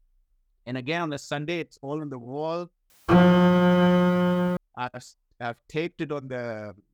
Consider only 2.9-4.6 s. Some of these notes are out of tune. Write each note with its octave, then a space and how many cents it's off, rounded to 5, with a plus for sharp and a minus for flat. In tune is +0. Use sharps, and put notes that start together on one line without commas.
F3 +40